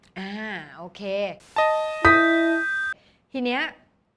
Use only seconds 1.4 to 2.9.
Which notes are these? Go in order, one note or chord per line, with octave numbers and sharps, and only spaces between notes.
D#5 A5
E4 D#6 G6 B6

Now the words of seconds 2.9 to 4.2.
ทีเนี้ย